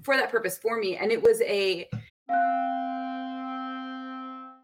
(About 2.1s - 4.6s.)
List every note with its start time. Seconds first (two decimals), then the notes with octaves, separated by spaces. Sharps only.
2.29 C4 F5 F#6